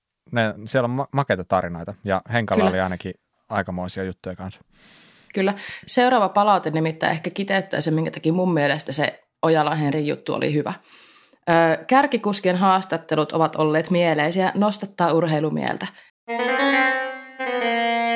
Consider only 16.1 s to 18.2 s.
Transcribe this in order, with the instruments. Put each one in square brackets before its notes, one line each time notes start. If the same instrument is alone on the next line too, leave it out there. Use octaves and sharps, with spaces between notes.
[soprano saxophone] A#3
B3
C4
C#4
C4
C4
B3
A#3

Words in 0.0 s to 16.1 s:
ne, siellä on ma- makeita tarinoita ja Henkalla Kyllä. oli ainakin aikamoisia juttuja kanssa. Kyllä. Seuraava palaute nimittäin ehkä kiteyttää se, minkä takia mun mielestä se Ojala Henrin juttu oli hyvä. Kärkikuskien haastattelut ovat olleet mieleisiä, nostattaa urheilumieltä.